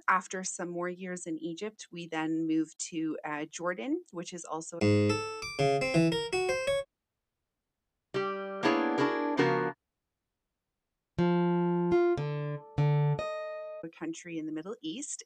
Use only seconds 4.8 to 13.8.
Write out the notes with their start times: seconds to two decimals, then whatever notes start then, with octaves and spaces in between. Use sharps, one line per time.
4.81 G#2
5.10 A4
5.42 D6
5.59 C#3
5.81 C4
5.94 E3
6.12 A#4
6.33 F#4
6.49 C5
6.67 C#5
8.14 G3 G4
8.63 A#3 B3 D4 E4 G#4 C#5
8.98 D4 E4 F#4 G#4 A#4
9.37 C#3 F3 B3 D4 F#4 A#4
11.19 F3
11.92 F4
12.18 D3
12.78 D3
13.19 D#5